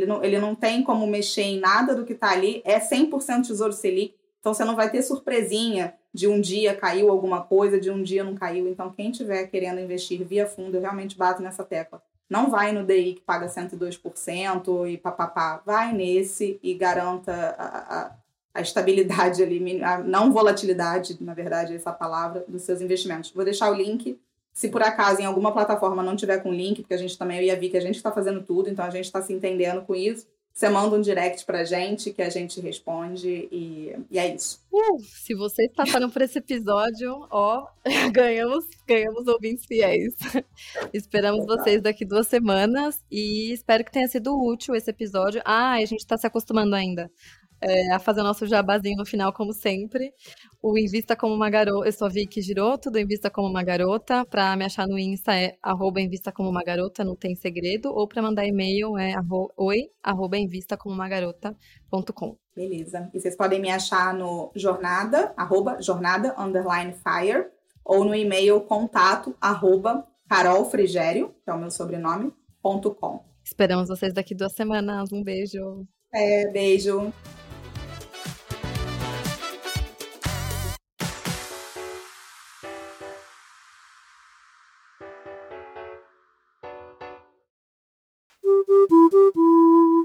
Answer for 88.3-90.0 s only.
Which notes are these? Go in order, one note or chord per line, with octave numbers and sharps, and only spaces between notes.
G4
G4
E4
G4
E4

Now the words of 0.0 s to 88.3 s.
não, ele não tem como mexer em nada do que está ali, é 100% Tesouro Selic. Então você não vai ter surpresinha de um dia caiu alguma coisa, de um dia não caiu. Então, quem estiver querendo investir via fundo, eu realmente bato nessa tecla. Não vai no DI que paga 102% e papapá. Vai nesse e garanta a, a, a estabilidade ali, a não volatilidade, na verdade, é essa palavra, dos seus investimentos. Vou deixar o link. Se por acaso em alguma plataforma não tiver com link, porque a gente também, eu ia ver que a gente está fazendo tudo, então a gente está se entendendo com isso você manda um direct pra gente que a gente responde e, e é isso. Uh, se vocês passaram por esse episódio, ó, ganhamos, ganhamos ouvintes fiéis. Esperamos vocês daqui duas semanas e espero que tenha sido útil esse episódio. Ah, a gente tá se acostumando ainda é, a fazer o nosso jabazinho no final, como sempre. O Invista Como Uma Garota, eu sou a Vicky Giroto, do Invista Como Uma Garota. Pra me achar no Insta é arroba Invista Como Uma Garota, não tem segredo. Ou pra mandar e-mail é arro, oi, arroba Invista Como Uma Garota.com. Beleza. E vocês podem me achar no jornada, arroba jornada, underline fire, ou no e-mail contato, arroba Carol Frigério, que é o meu sobrenome, ponto com. Esperamos vocês daqui duas semanas. Um beijo. É, beijo.